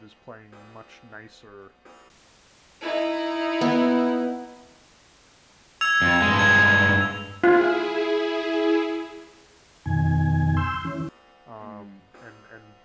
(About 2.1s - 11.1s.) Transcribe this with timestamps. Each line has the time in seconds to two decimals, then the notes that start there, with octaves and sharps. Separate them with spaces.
2.82 D#4 E4
3.61 B3
5.81 E6 G#6 F7
6.02 F2
6.22 G2 G#3
6.39 G#6
7.44 E4 F4 G#4
9.86 F2 B2 D#3 G#5
10.57 C6 E6 G6
10.85 E3 C#4